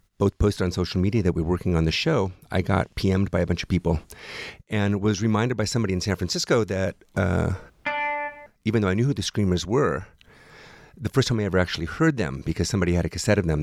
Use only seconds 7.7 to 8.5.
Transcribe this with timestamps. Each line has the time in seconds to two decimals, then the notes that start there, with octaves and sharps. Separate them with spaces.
7.86 D4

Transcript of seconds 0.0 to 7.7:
both posted on social media that we were working on the show, I got PM'd by a bunch of people and was reminded by somebody in San Francisco that uh,